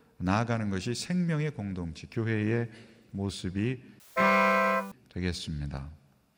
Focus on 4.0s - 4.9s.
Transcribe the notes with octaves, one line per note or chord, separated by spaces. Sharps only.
G3 B4 C5 E5